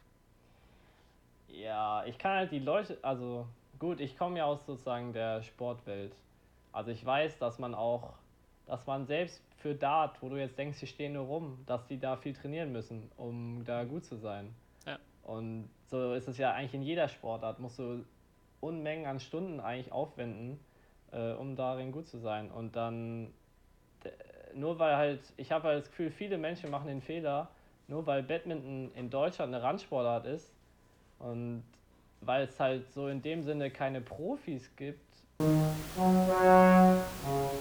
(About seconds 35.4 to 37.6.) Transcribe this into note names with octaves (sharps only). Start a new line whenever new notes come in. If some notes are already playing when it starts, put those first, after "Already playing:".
Already playing: D#3
F#3
F#3
C#3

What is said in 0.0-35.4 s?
Ja, ich kann halt die Leute, also gut, ich komme ja aus sozusagen der Sportwelt. Also ich weiß, dass man auch, dass man selbst für Dart, wo du jetzt denkst, die stehen nur rum, dass die da viel trainieren müssen, um da gut zu sein. Ja. Und so ist es ja eigentlich in jeder Sportart, musst du Unmengen an Stunden eigentlich aufwenden, äh, um darin gut zu sein. Und dann, nur weil halt, ich habe halt das Gefühl, viele Menschen machen den Fehler, nur weil Badminton in Deutschland eine Randsportart ist und weil es halt so in dem Sinne keine Profis gibt,